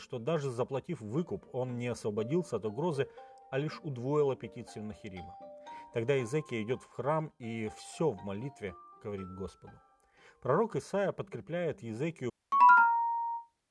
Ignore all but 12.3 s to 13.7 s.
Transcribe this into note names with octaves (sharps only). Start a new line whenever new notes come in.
C#6
B5
F6
A#5